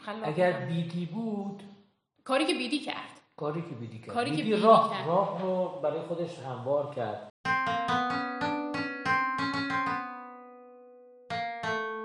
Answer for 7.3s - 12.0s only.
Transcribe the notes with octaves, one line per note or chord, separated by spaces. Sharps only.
C4
A#3
B3
C#4
D4
C#4
C4
C#4
C#4
C4
B3
A#3
A3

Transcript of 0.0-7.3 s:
خلاق اگر بیدی بود؟ کاری که بیدی کرد. کاری که بیدی کرد. کاری بیدی که بیدی راه, کرد. راه رو برای خودش هموار کرد.